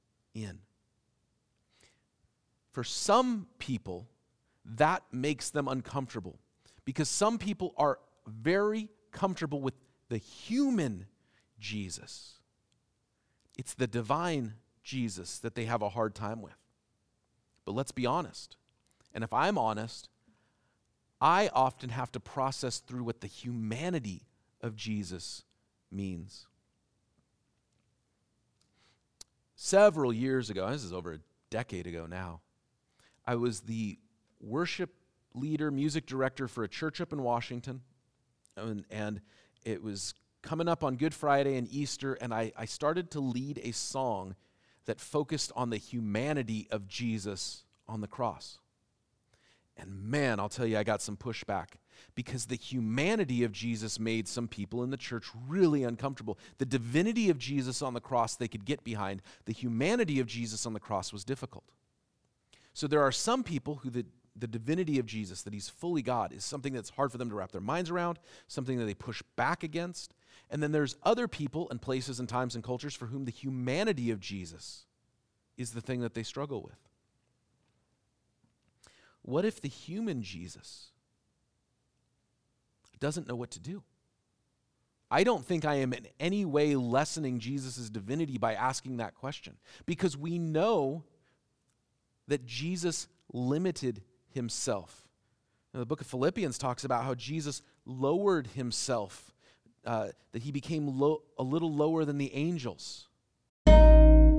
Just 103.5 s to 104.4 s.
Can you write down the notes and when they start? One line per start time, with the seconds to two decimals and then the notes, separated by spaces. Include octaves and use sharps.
103.67 A1 D#4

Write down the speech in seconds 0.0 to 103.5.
in. For some people, that makes them uncomfortable because some people are very comfortable with the human Jesus. It's the divine Jesus that they have a hard time with. But let's be honest. And if I'm honest, I often have to process through what the humanity of Jesus means. Several years ago, this is over a decade ago now, I was the worship leader, music director for a church up in Washington. And, and it was coming up on Good Friday and Easter, and I, I started to lead a song that focused on the humanity of Jesus on the cross. And man, I'll tell you, I got some pushback because the humanity of Jesus made some people in the church really uncomfortable. The divinity of Jesus on the cross they could get behind, the humanity of Jesus on the cross was difficult. So there are some people who the, the divinity of Jesus, that he's fully God, is something that's hard for them to wrap their minds around, something that they push back against. And then there's other people and places and times and cultures for whom the humanity of Jesus is the thing that they struggle with. What if the human Jesus doesn't know what to do? I don't think I am in any way lessening Jesus' divinity by asking that question because we know that Jesus limited himself. Now, the book of Philippians talks about how Jesus lowered himself, uh, that he became a little lower than the angels